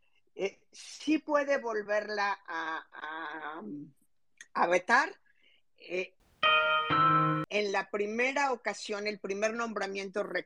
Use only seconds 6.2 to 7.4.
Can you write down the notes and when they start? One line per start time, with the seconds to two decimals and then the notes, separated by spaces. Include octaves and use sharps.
6.43 A#4 D#5
6.90 D#3 C5 E6 F#6